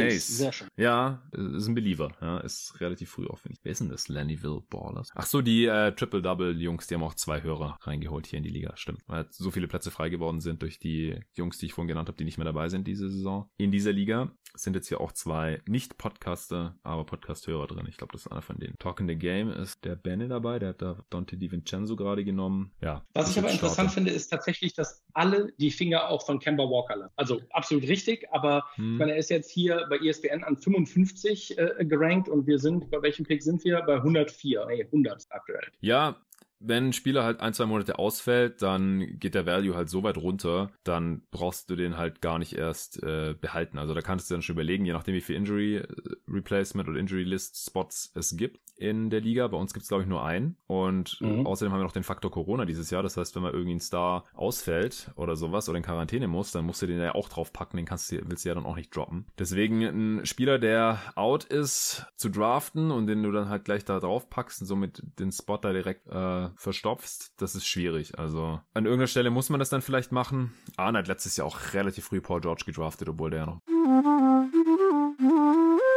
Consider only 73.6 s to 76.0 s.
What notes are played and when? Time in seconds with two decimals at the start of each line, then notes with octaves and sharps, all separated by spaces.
73.69 E4
73.85 C4
74.03 D4
74.19 C4
74.53 E4
74.65 E4
74.78 G4
74.91 D4
75.20 C4
75.30 E4
75.37 D4
75.54 E4
75.79 C5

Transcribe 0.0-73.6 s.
Hayes. Sehr schön. Ja, ist ein Believer. Ja, ist relativ früh aufwendig. Wer ist denn das? Lannyville Ballers. Ach so, die äh, Triple-Double-Jungs, die haben auch zwei Hörer reingeholt hier in die Liga. Stimmt. Weil so viele Plätze frei geworden sind durch die Jungs, die ich vorhin genannt habe, die nicht mehr dabei sind diese Saison. In dieser Liga sind jetzt hier auch zwei Nicht-Podcaster, aber Podcast-Hörer drin. Ich glaube, das ist einer von denen. Talking the Game ist der Benne dabei, der hat da Dante DiVincenzo gerade genommen. Ja. Was ich aber interessant finde, ist tatsächlich, dass alle die Finger auch von Kemba Walker lassen. Also absolut richtig, aber hm. ich meine, er ist jetzt hier bei ESPN an 55 äh, gerankt und wir sind, bei welchem Pick sind wir? Bei 104, nee, 100 aktuell. Ja, wenn ein Spieler halt ein, zwei Monate ausfällt, dann geht der Value halt so weit runter, dann brauchst du den halt gar nicht erst äh, behalten. Also da kannst du dann schon überlegen, je nachdem wie viel Injury äh, Replacement oder Injury List Spots es gibt in der Liga. Bei uns gibt es glaube ich nur einen. Und mhm. außerdem haben wir noch den Faktor Corona dieses Jahr. Das heißt, wenn mal irgendwie ein Star ausfällt oder sowas oder in Quarantäne muss, dann musst du den ja auch drauf packen. Den kannst du, willst du ja dann auch nicht droppen. Deswegen ein Spieler, der out ist, zu draften und den du dann halt gleich da drauf packst und somit den Spot da direkt äh, verstopfst, das ist schwierig. Also an irgendeiner Stelle muss man das dann vielleicht machen. Arne hat letztes Jahr auch relativ früh Paul George gedraftet, obwohl der ja noch ein